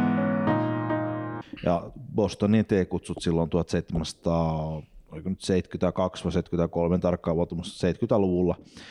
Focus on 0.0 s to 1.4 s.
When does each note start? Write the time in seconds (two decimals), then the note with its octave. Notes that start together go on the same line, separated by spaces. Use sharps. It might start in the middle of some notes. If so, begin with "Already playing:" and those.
Already playing: G#2 E3 B3
0.18 C#4
0.47 A#2 D#4
0.90 D#4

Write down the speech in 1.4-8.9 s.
Ja Bostonin T-kutsut silloin 1700 oliko nyt 72 vai 73 tarkkaan vuotumassa 70-luvulla,